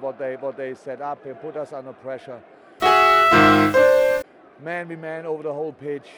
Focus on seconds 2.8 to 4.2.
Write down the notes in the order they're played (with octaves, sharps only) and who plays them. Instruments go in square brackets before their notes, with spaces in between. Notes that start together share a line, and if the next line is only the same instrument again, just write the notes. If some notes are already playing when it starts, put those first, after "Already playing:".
[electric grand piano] F#4 G#4 [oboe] E5
[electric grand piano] G#2 D#3 F4
D4 C5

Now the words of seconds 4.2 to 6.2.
man we man over the whole pitch.